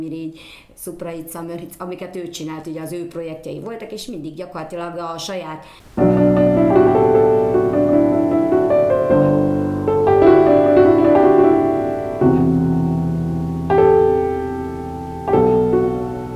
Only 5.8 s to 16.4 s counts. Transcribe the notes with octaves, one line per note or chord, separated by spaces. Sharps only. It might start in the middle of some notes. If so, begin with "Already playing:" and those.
B1 B2 F#3 D4
D4
D4
E4
G4
F#4
G4
A4
A4
F#4
D4
D4
E4
E4
E4
F#4
D5
C5
G1 G2 D3 C5
A4
G4
E4
F#4
D4
D4
F#4
E4
E4
D4
G4
F#4
F#4
E4
E1 E2 C3 F#4
G4
A4
G4
B1 B2 F#3 A4
F#4